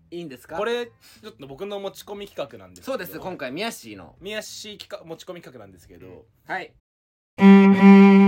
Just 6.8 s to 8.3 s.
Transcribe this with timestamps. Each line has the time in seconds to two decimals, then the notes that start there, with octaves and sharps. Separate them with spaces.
7.39 G3
7.75 G3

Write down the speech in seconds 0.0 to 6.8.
いいんですか？これちょっと僕の持ち込み企画なんですけど。そうです今回宮氏の。宮市企画持ち込み企画なんですけど、はい。